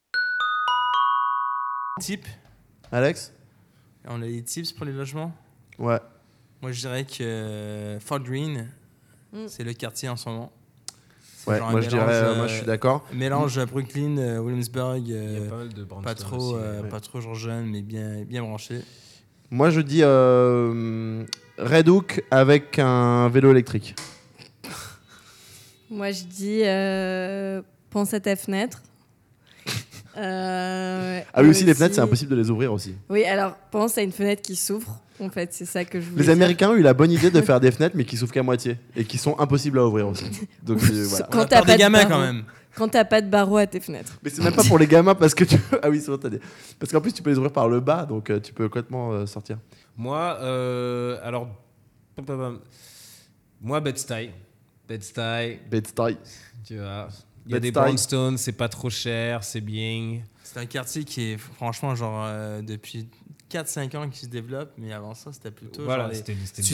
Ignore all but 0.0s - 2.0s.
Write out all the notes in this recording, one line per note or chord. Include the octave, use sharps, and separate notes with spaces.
F#6
D#6
B5
C#6